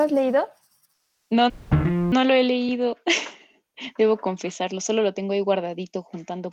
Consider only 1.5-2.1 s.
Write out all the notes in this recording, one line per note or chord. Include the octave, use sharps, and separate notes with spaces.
F1 D#2 D3 D#3
F3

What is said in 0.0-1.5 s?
has leído? No,